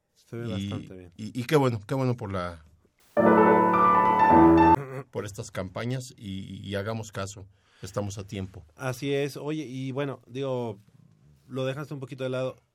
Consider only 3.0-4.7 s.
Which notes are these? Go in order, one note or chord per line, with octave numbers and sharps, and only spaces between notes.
A2 F#3 D5
B4
A4
B4
D6
B5
A5
B5
A5
E2 E3 B5
A5